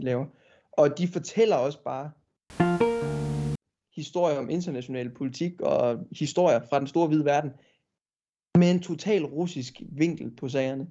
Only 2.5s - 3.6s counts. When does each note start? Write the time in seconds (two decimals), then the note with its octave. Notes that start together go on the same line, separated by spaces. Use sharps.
2.60 F3 F4
2.80 A#3 A#4
3.02 D2 D3